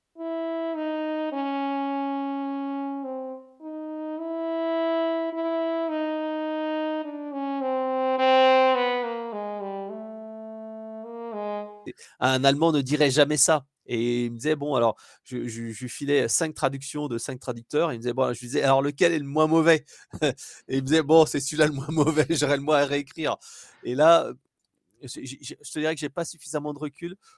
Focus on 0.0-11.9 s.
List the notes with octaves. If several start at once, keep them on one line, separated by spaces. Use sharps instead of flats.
E4
D#4
C#4
C4
D#4
E4
E4
D#4
D4
C#4
C4
C4
B3
A#3
G#3
G3
A3
A#3
G#3